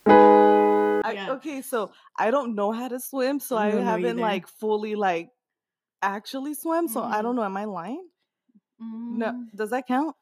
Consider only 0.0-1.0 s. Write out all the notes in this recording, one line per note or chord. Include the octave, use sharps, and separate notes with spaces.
G#3 D#4 G#4 B4